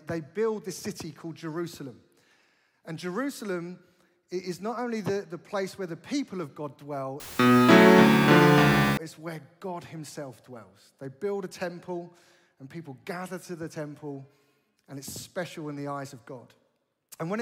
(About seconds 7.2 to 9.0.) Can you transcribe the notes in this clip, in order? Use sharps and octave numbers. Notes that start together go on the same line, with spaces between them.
B2
F#3 A3 C#4 E4
D2
D3 F3
C#2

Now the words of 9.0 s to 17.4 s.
it's where God Himself dwells. They build a temple, and people gather to the temple, and it's special in the eyes of God. And when